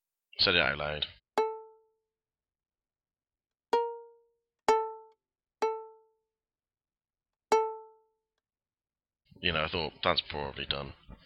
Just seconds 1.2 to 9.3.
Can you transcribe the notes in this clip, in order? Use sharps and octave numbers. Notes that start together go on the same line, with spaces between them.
A4
A#4
A4
A4
A4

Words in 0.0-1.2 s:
Said it out loud.